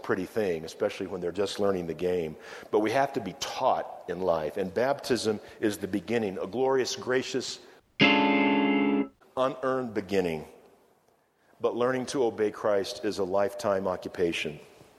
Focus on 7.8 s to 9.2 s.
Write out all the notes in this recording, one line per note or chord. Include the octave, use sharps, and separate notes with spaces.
G#3 C#4 D4 F4 A4